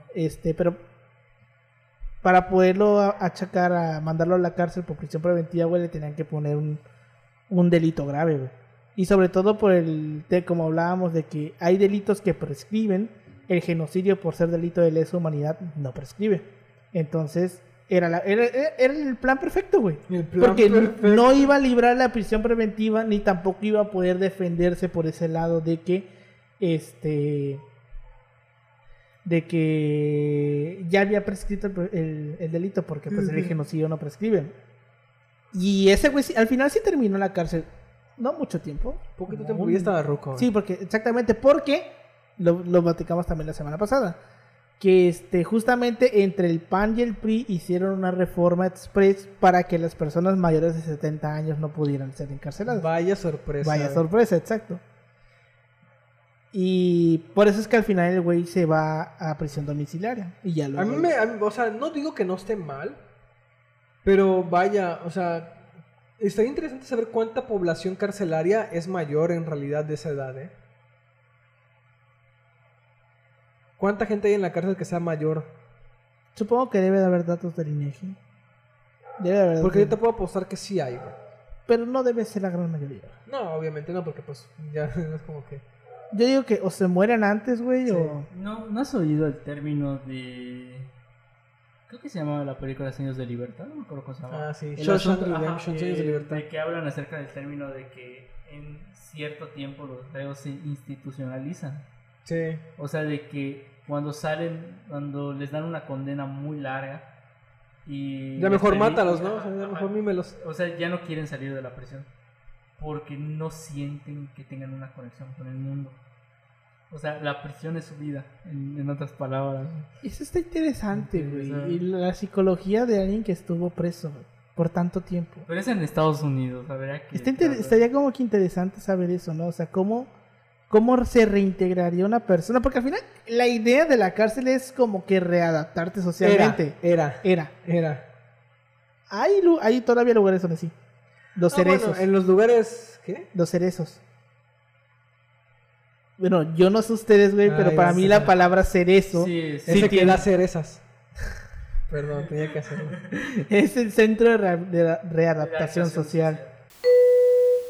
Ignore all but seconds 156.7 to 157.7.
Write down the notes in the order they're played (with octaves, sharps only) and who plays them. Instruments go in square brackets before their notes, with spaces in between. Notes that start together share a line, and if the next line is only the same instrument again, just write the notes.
[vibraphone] B4